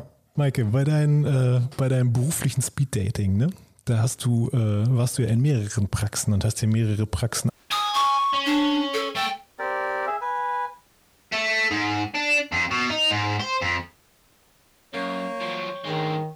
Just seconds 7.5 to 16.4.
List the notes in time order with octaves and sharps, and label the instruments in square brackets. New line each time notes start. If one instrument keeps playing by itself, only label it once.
[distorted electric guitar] G#5 [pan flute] D#6
[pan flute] C#6
[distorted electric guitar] C#4
[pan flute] D4
A4
[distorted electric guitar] A3 A4 [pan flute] G5
[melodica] C4 G4 A#4 D5
G#4 E5
B4 G#5
[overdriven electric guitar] A3
G#2
D4
F2
B2
D#4
G#2
C5
F2
[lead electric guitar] F#2 [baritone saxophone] A#3 [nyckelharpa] C#5 G5
[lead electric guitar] F3 F#3
[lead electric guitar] D2 G#3 [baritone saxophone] G#2 [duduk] D#3